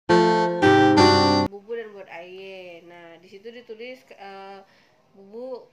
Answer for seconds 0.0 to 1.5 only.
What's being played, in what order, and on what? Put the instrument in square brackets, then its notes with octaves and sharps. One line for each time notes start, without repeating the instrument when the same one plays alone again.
[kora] F3 [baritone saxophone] A3
[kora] G#2 C3 [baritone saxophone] G4
[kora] G2 C4 F#4 [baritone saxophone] D4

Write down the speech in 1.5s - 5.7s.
Bubu dan buat Aye. Nah, di situ ditulis eh, Bubu